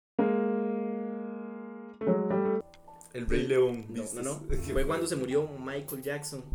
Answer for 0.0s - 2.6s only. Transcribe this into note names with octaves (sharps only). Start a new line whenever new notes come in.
G#3 A#3
A3
F#3 G#3
G3 A3
A3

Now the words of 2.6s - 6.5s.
El Rey León. No, no, no. ¿Qué Fue cuando se murió Michael Jackson.